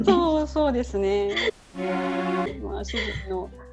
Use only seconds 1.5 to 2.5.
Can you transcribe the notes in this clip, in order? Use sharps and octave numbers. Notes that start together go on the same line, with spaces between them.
F#3 C#4 F4 F#4